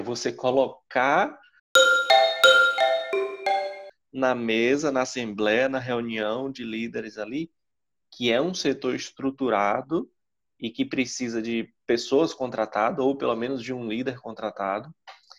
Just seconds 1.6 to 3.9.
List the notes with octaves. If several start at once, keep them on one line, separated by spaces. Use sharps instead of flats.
C5 F6
E5 G5
C5 F6
E5 G5
G4
D5 G5